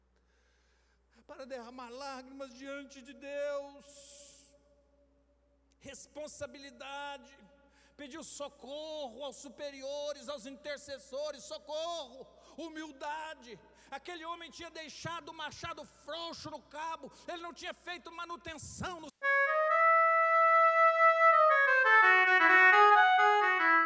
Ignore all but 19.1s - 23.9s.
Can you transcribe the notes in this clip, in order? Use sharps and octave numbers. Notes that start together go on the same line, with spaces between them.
C#5
D#5
E5
D#5
C#5
C5
A4
F#4
F#4
E4
F#4
G#4
G#5
F#5
G#4
F#4
E4